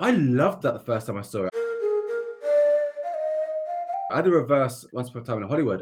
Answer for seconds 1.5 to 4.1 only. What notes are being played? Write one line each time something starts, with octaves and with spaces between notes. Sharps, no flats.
A#4
G#4
A#4
D5
F5
D#5
F5
F5
G5